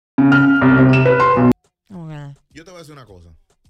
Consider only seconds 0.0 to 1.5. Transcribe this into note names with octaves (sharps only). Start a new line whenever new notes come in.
C#3
F6
C2
C3
E7
B4
C6
B1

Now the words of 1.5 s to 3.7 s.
Como que nada. Yo te voy a decir una cosa.